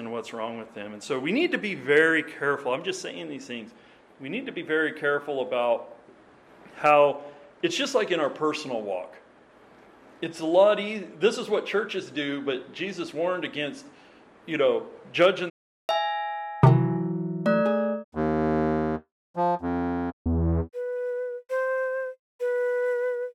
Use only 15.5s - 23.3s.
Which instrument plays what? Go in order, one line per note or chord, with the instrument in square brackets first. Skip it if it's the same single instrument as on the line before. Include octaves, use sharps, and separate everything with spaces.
[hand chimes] E5 G#5
[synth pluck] C3 D#3 [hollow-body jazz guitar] E3 F#3
[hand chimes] A3 D5
[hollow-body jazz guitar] G#4
[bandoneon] D#2
F3
F2
[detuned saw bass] E2
[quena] B4
C5
B4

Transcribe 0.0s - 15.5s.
and what's wrong with them. And so we need to be very careful. I'm just saying these things. We need to be very careful about how it's just like in our personal walk. It's a lot easy. This is what churches do, but Jesus warned against you know, judging